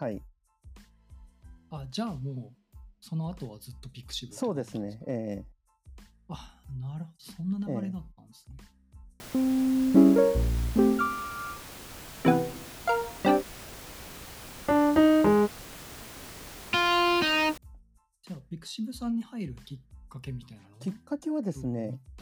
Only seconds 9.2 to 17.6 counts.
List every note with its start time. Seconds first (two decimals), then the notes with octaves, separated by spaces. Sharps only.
9.34 C4
9.94 G3 C#4 E4 G#4
10.16 A#4 C#5
10.35 A#1
10.76 A3 C4 G4
10.99 D6 F6
12.25 C3 E3 B3
12.87 A#4 F5
13.25 G3 C4 D4 G4
14.68 D4
14.96 D#4
15.24 G#3
16.74 F4
17.22 D#4